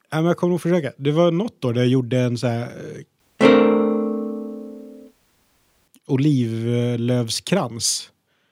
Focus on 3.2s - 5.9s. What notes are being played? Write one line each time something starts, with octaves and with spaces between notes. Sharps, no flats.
A3 C4 D4 A#4